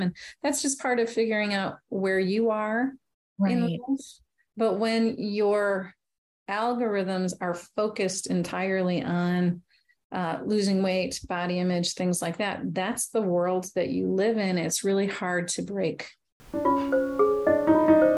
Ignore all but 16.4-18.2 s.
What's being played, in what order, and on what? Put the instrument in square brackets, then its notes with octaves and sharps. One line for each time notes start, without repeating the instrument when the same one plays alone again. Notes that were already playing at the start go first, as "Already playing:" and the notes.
[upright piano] D4
[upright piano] C#4 [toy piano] F4
[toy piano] C5
G#4
[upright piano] D4 [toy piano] D#5
[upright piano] D#4
[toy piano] F4
[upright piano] D#4
[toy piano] C5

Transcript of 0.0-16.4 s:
And that's just part of figuring out where you are right. in life. But when your algorithms are focused entirely on uh, losing weight, body image, things like that. That's the world that you live in. It's really hard to break